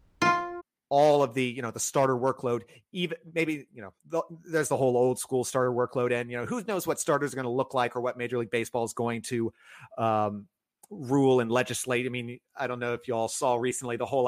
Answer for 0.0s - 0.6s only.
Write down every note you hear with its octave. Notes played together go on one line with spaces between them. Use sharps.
F4